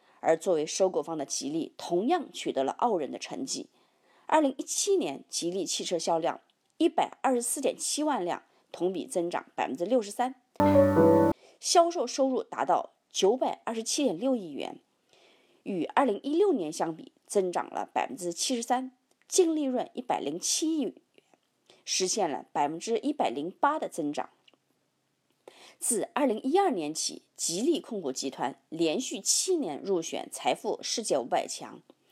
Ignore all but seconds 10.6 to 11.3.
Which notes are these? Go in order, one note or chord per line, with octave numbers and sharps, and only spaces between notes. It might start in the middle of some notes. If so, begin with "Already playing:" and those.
Already playing: G2 D5
C#5
E3 G#3 B4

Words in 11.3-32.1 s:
销售收入达到927.6亿元。与二零一六年相比，增长了百分之七十三，净利润一百零七亿元，实现了百分之一百零八的增长。自二零一二年起，吉利控股集团连续七年入选财富世界五百强，